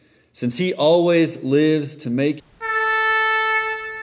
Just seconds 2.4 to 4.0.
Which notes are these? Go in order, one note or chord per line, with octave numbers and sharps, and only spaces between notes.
A4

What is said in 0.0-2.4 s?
since he always lives to make